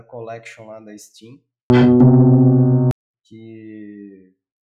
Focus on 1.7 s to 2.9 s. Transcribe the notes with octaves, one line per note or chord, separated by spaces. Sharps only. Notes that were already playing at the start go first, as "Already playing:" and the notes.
Already playing: B2
B2
C3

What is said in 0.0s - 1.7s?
collection lá da Steam